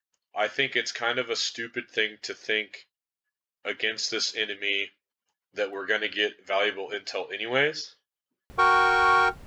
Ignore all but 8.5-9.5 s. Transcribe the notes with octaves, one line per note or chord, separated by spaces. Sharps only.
F#4 A#4 G5 C#6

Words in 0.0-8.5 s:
i think it's kind of a stupid thing to think against this enemy that we're going to get valuable intel anyways